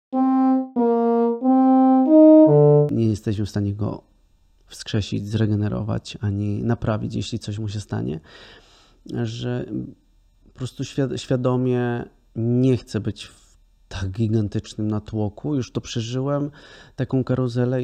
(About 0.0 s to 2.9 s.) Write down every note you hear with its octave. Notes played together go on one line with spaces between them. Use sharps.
C4
A#3
C4
D#4
D3